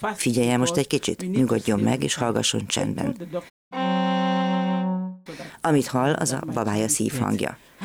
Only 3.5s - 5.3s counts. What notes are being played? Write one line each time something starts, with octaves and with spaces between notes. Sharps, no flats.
F#3 C4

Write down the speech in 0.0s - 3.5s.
figyeljen most egy kicsit, nyugodjon meg, és hallgasson csendben.